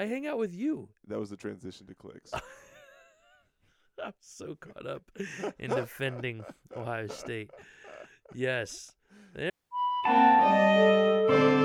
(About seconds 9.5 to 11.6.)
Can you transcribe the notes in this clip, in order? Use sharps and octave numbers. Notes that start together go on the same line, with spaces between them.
B5
A#3 C4 F#5 A5
G3 D5 D#5
A4
D3 C4 C5 D5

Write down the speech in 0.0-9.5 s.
hang out with you. That was the transition to clicks. I'm so caught up in defending Ohio State. Yes, they